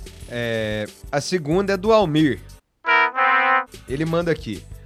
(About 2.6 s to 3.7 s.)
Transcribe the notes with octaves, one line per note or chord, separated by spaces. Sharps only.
B3 E4 A#4
B3 C4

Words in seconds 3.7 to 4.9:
Ele manda aqui.